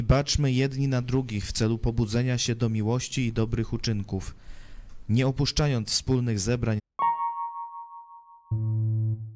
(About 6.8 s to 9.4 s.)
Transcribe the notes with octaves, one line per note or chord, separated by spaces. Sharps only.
A#5 C#6
A2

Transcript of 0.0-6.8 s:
baczmy jedni na drugich w celu pobudzenia się do miłości i dobrych uczynków, nie opuszczając wspólnych zebrań